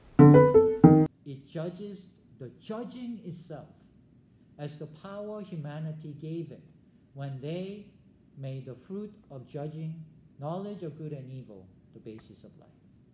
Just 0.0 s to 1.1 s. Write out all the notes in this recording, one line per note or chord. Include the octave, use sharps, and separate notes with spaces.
D3
B4
A4
D#3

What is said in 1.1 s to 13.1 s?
It judges the judging itself as the power humanity gave it when they made the fruit of judging, knowledge of good and evil, the basis of life.